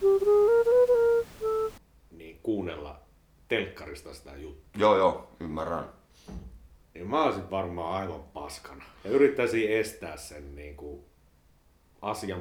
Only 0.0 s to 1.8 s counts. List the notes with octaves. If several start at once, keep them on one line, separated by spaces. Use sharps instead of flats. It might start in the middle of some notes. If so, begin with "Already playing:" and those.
G4
G4
G#4
A#4
A#4
B4
B4
A#4
A4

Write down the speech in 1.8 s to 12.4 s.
niin kuunnella telkkarista sitä juttua. Joo, joo, ymmärrän. Niin mä olisin varmaan aivan paskana. Ja yrittäisin estää sen niin kuin asian